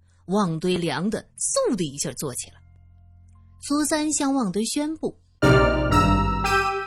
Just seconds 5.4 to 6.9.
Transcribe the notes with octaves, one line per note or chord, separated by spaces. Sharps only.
A#1 C3 D#4 D5 F6
G#1 G2 A#5 E6
G4 E6 G6 D#7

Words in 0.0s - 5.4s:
旺堆凉的嗖的一下坐起来。苏三向旺堆宣布，